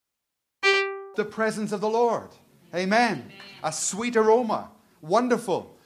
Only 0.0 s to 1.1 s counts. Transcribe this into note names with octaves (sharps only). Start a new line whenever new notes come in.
G4